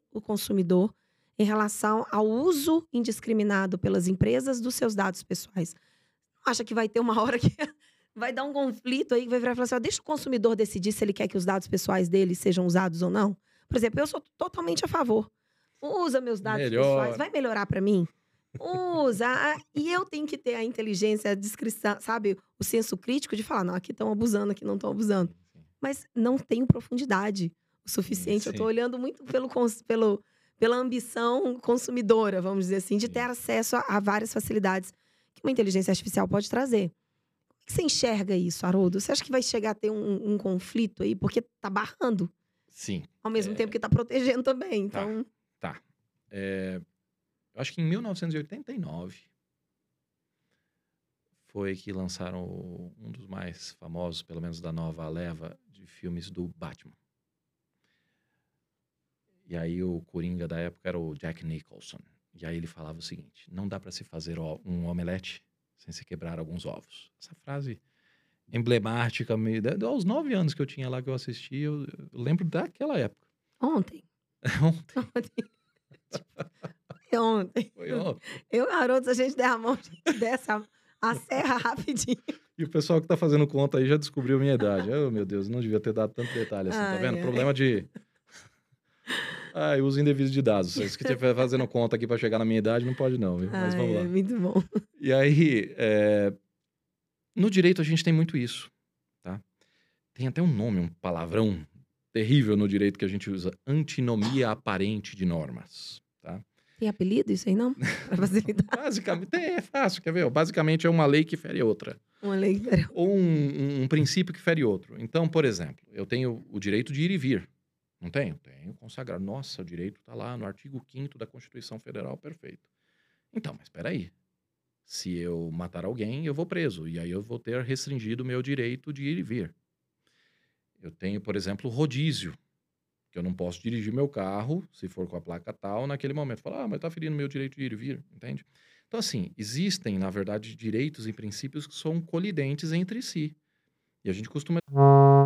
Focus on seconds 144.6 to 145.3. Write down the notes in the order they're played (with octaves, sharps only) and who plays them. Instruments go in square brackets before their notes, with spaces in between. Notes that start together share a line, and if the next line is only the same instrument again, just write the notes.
[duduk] C#3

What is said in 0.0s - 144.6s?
o consumidor, em relação ao uso indiscriminado pelas empresas dos seus dados pessoais. Não acha que vai ter uma hora que vai dar um conflito aí que vai virar e falar assim: ó, deixa o consumidor decidir se ele quer que os dados pessoais dele sejam usados ou não? Por exemplo, eu sou totalmente a favor. Usa meus dados Melhor. pessoais, vai melhorar para mim? Usa. E eu tenho que ter a inteligência, a descrição, sabe? O senso crítico de falar: não, aqui estão abusando, aqui não estão abusando. Mas não tenho profundidade o suficiente. Eu Sim. tô olhando muito pelo, pelo, pela ambição consumidora, vamos dizer assim, de ter acesso a, a várias facilidades que uma inteligência artificial pode trazer. Como é que você enxerga isso, Haroldo? Você acha que vai chegar a ter um, um conflito aí? Porque tá barrando, Sim. ao mesmo É. tempo que tá protegendo também. Então, É, eu acho que em 1989 foi que lançaram um dos mais famosos, pelo menos da nova leva, de filmes do Batman. E aí o Coringa da época era o Jack Nicholson. E aí ele falava o seguinte: não dá para se fazer um omelete sem se quebrar alguns ovos. Essa frase emblemática, me- aos nove anos que eu tinha lá que eu assisti, eu, eu lembro daquela época. ontem. Ontem, Ontem. Tipo, ontem. foi ontem. Eu e o Haroldo, se a gente der a mão, a gente desce a, serra rapidinho. E o pessoal que tá fazendo conta aí já descobriu a minha idade. Oh, meu Deus, não devia ter dado tanto detalhe assim, tá Ai, vendo? ai. Problema de. Ai, uso indevido de dados. Se você estiver fazendo conta aqui pra chegar na minha idade, não pode não, viu? Mas Ai, vamos é lá. muito bom. E aí, é, no direito a gente tem muito isso, tá? Tem até um nome, um palavrão terrível no direito que a gente usa. Antinomia aparente de normas, tá? Tem apelido isso aí, não? Pra facilitar Basicamente, é fácil, quer ver? Basicamente é uma lei que fere outra. uma lei. ou um, um- um princípio que fere outro. Então, por exemplo, eu tenho o direito de ir e vir. Não tenho? Tenho consagrado. Nossa, o direito está lá no artigo 5 da Constituição Federal, perfeito. Então, mas espera aí. Se eu matar alguém, eu vou preso. E aí eu vou ter restringido o meu direito de ir e vir. Eu tenho, por exemplo, rodízio. Que eu não posso dirigir meu carro, se for com a placa tal, naquele momento. Falar, ah, mas está ferindo meu direito de ir e vir, entende? Então, assim, existem, na verdade, direitos e princípios que são colidentes entre si. E a gente costuma